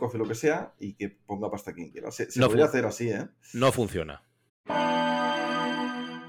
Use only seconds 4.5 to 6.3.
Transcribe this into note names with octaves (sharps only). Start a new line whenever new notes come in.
E3 B3 D4 G6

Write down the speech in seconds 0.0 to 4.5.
coffee, lo que sea, y que ponga pasta quien quiera. Se, se No podría hacer así, ¿eh? No funciona.